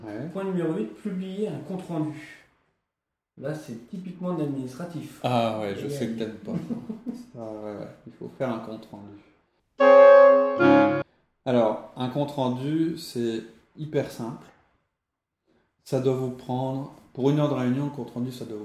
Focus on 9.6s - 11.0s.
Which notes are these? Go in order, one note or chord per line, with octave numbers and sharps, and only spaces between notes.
C4 G#4 C5 C#5
G#2 C#3 C#4 F4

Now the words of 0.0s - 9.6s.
Point numéro 8, publier un compte rendu. Là c'est typiquement de l'administratif. Ah ouais, je sais que t'aimes pas. ah, ouais, Il faut faire un compte rendu.